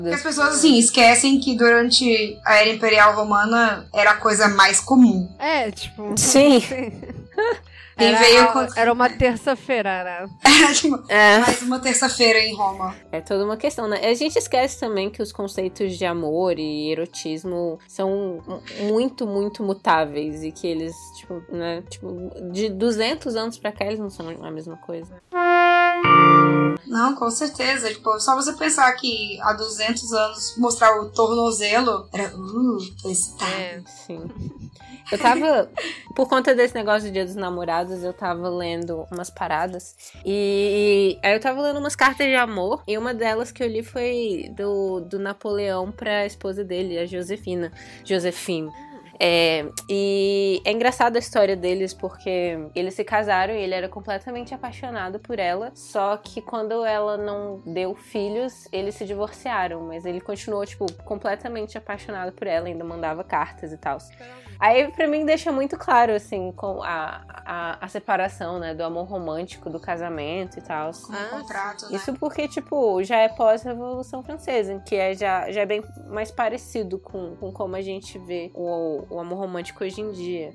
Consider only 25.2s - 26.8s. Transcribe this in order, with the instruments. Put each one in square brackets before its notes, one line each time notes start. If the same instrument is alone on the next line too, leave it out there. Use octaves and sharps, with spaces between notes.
[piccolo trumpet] F4
[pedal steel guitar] D3 F3 A#4 [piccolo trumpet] D6